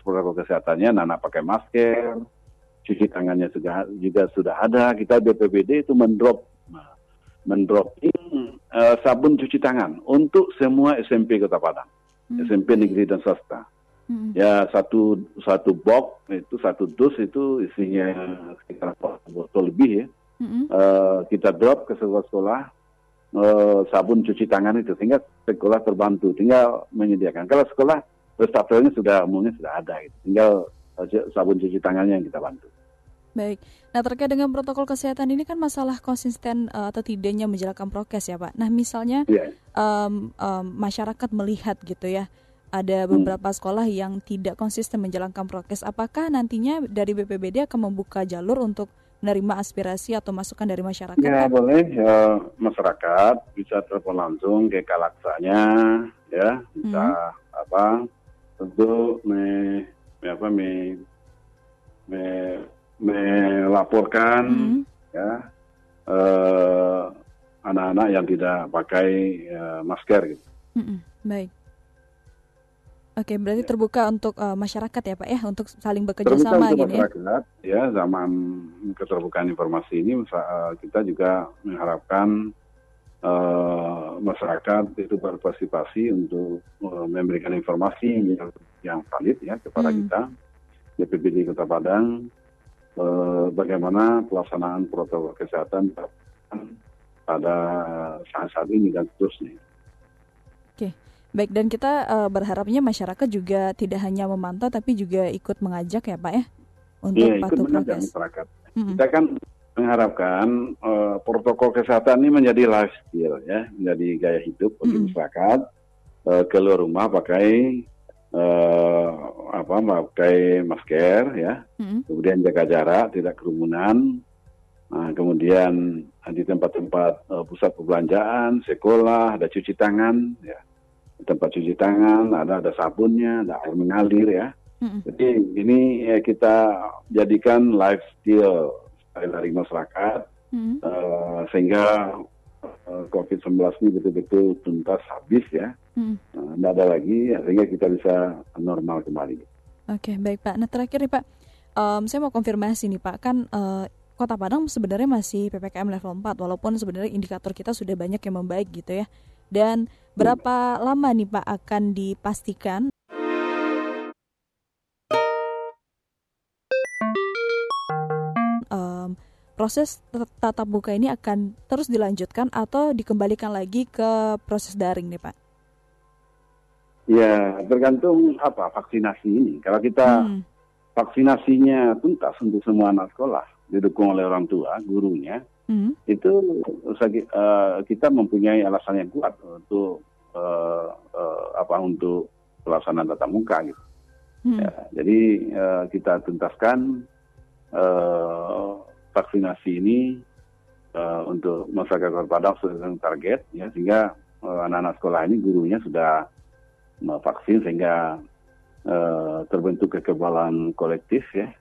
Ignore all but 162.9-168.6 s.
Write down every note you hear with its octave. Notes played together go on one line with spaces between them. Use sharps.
B3 D#4 F4 A4 C5 D#5
A#4 D#5
C5
B6
A3
G4
A#4
A#4
C#6
D#3
D#3
A#3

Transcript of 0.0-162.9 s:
protokol kesehatannya, anak pakai masker, cuci tangannya juga juga sudah ada. Kita BPBD itu mendrop mendroping uh, sabun cuci tangan untuk semua SMP Kota Padang, hmm. SMP negeri dan swasta. Hmm. Ya satu satu box itu satu dus itu isinya sekitar botol lebih ya. Hmm. Uh, kita drop ke sekolah-sekolah uh, sabun cuci tangan itu sehingga sekolah terbantu tinggal menyediakan. Kalau sekolah wastafel sudah umumnya sudah ada gitu. Tinggal uh, sabun cuci tangannya yang kita bantu. Baik. Nah terkait dengan protokol kesehatan ini kan masalah konsisten uh, atau tidaknya menjalankan prokes ya Pak. Nah misalnya yeah. um, um, masyarakat melihat gitu ya ada hmm. beberapa hmm. sekolah yang tidak konsisten menjalankan prokes. Apakah nantinya dari BPBD akan membuka jalur untuk menerima aspirasi atau masukan dari masyarakat? Ya boleh. Ya, masyarakat bisa telepon langsung ke kalaksanya, ya bisa hmm. apa? Tentu me, me apa me, me melaporkan hmm. ya uh, anak-anak yang tidak pakai uh, masker gitu. Hmm, baik. Oke, berarti ya. terbuka untuk uh, masyarakat ya Pak ya, untuk saling bekerja terbuka sama gitu ya? masyarakat, ya. ya. Zaman keterbukaan informasi ini, uh, kita juga mengharapkan uh, masyarakat itu berpartisipasi untuk uh, memberikan informasi yang, yang valid ya kepada hmm. kita, BPBD Kota Padang, eh, bagaimana pelaksanaan protokol kesehatan pada saat-saat ini dan seterusnya. Oke, baik dan kita uh, berharapnya masyarakat juga tidak hanya memantau tapi juga ikut mengajak ya Pak ya untuk iya, patuh prokes. masyarakat. Mm-hmm. Kita kan mengharapkan uh, protokol kesehatan ini menjadi lifestyle ya, menjadi gaya hidup bagi mm-hmm. masyarakat. Uh, keluar rumah pakai uh, apa memakai masker ya, hmm. kemudian jaga jarak, tidak kerumunan, nah, kemudian di tempat-tempat uh, pusat perbelanjaan, sekolah ada cuci tangan ya, tempat cuci tangan ada ada sabunnya, ada air mengalir ya. Hmm. Jadi ini ya, kita jadikan lifestyle dari masyarakat hmm. uh, sehingga uh, COVID-19 ini betul-betul tuntas habis ya hmm. nah, ada lagi sehingga kita bisa normal kembali. Oke, okay, baik Pak. Nah terakhir nih Pak, um, saya mau konfirmasi nih Pak, kan uh, Kota Padang sebenarnya masih ppkm level 4 walaupun sebenarnya indikator kita sudah banyak yang membaik gitu ya. Dan berapa hmm. lama nih Pak akan dipastikan